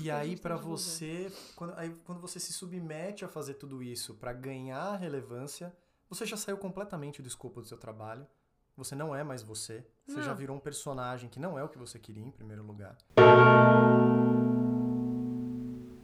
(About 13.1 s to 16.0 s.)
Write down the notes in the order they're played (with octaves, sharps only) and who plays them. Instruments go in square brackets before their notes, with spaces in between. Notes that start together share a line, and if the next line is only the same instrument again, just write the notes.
[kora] B2 A3 A#4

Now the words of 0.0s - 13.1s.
E aí, tá pra divulgando. você, quando, aí, quando você se submete a fazer tudo isso pra ganhar relevância, você já saiu completamente do escopo do seu trabalho. Você não é mais você. Você já Não. virou um personagem que não é o que você queria em primeiro lugar.